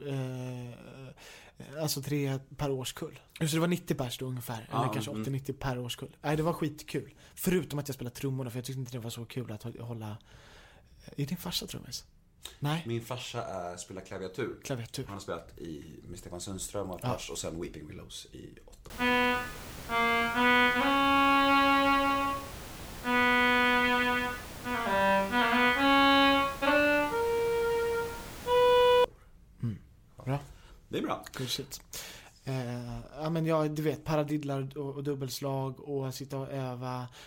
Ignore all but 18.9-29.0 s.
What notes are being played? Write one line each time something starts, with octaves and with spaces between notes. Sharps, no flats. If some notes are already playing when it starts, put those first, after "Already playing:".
B3
A#3
B3
B3
C#4
B3
B3
A#3
G3
B3
A#3
B3
C#4
C#4
D4
A#4
B4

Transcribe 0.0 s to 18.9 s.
Eh, alltså tre per årskull. Så det var 90 pers då ungefär. Ja, eller kanske mm. 80-90 per årskull. Nej, det var skitkul. Förutom att jag spelade trummorna, för jag tyckte inte det var så kul att hålla... Är din farsa trummis? Nej, Min farsa är, spelar klaviatur. klaviatur. Han har spelat i, med Stefan Sundström och Pers och sen Weeping Willows i åtta